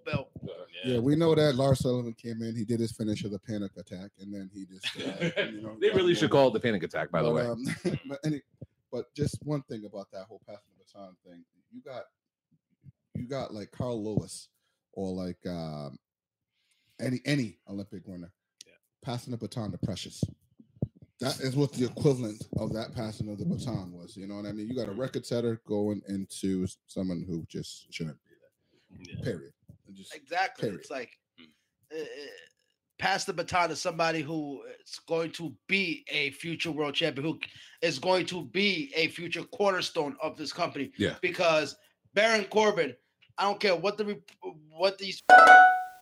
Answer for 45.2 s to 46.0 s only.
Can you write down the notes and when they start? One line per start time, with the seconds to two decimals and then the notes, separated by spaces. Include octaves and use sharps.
45.30 F#5
45.38 E5
45.47 F#5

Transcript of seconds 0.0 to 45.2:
belt. Yeah, we know that Lars Sullivan came in. He did his finish of the panic attack, and then he just. uh, you know, They really should call it the panic attack, by the way. Um, but any, but just one thing about that whole passing the baton thing, you got, you got like Carl Lewis or like um, any any Olympic runner, Yeah. passing the baton to Precious. That is what the equivalent of that passing of the baton was. You know what I mean? You got a record setter going into someone who just shouldn't be there. Yeah. Period. Just Exactly. Period. It's like uh, pass the baton to somebody who is going to be a future world champion, who is going to be a future cornerstone of this company. Yeah. Because Baron Corbin, I don't care what the what these